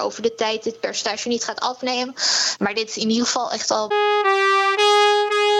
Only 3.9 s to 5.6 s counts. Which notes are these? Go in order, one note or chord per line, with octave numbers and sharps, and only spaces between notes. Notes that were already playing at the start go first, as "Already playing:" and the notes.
Already playing: G#4
G4
G#4
G#4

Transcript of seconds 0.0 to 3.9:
over de dit percentage niet gaat afnemen. Maar dit is in ieder geval echt al